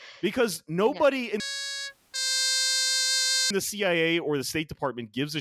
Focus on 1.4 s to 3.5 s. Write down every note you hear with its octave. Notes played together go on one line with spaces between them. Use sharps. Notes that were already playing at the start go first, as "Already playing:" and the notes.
Already playing: C#5
C5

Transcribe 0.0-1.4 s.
Because nobody in